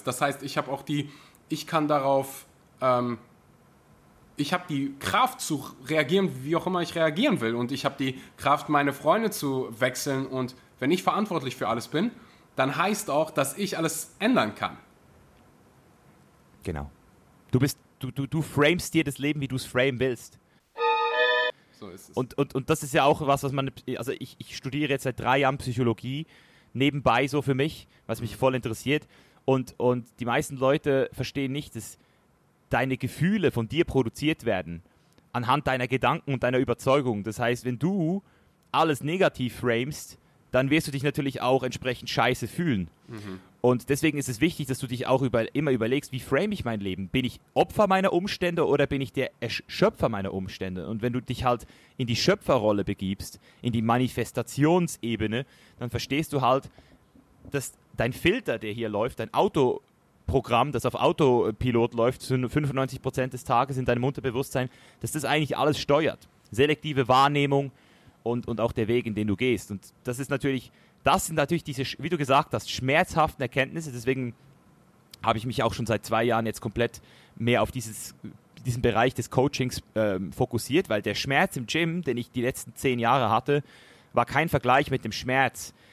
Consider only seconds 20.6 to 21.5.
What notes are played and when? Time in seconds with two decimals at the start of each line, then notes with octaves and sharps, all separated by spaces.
20.76 A#4 A5 D#6
21.12 B4 D#5 A6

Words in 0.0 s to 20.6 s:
Das heißt, ich habe auch die, ich kann darauf, ähm, ich habe die Kraft zu reagieren, wie auch immer ich reagieren will. Und ich habe die Kraft, meine Freunde zu wechseln. Und wenn ich verantwortlich für alles bin, dann heißt auch, dass ich alles ändern kann. Genau. Du bist, du, du, du framest dir das Leben, wie du es framen willst.